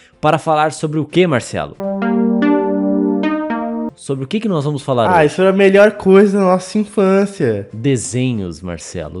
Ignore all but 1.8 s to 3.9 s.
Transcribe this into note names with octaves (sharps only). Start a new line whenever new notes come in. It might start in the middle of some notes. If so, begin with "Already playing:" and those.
Already playing: G3
A#3
D4
D#4
A#3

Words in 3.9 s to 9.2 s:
Sobre o que, que nós vamos falar ah, hoje? isso é a melhor coisa da nossa infância. Desenhos, Marcelo.